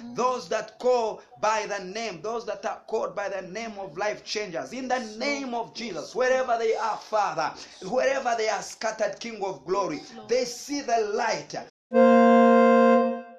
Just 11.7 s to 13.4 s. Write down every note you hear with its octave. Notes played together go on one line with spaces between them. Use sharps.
A#3 C5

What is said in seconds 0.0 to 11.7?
Those that call by the name, those that are called by the name of life changers, in the name of Jesus, wherever they are, Father, wherever they are scattered, King of glory, they see the light